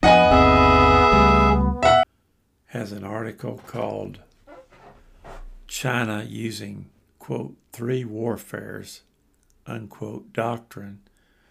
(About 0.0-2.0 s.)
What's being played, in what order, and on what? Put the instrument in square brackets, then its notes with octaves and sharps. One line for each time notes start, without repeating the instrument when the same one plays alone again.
[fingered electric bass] F2 F3 D4 [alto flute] B3 [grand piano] D#5 F#5 G#5
[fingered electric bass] G1 D#2 C4 [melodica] G#4 E5
[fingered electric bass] C#2 G3 A3
[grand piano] E5 F#5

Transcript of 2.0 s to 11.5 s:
has an article called China using quote three warfares unquote doctrine